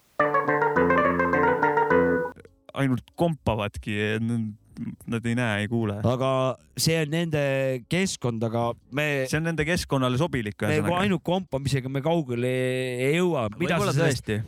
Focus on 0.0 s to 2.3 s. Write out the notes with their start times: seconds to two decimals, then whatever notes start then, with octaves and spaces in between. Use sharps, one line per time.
0.19 D3 D5
0.34 C#5
0.48 D3 C5
0.62 A#4
0.76 F2 B4
0.90 C5
0.98 D5
1.05 F2 C#5
1.19 C5
1.33 D3 C5
1.43 A#4
1.48 B4
1.62 D3 A#4
1.77 A#4
1.90 F2 B4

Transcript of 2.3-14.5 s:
ainult kompavadki, nad ei näe, ei kuule. aga see on nende keskkond, aga me, see on nende keskkonnale sobilik me kui ainult kompamisega me kaugele ei jõua. mida sa sellest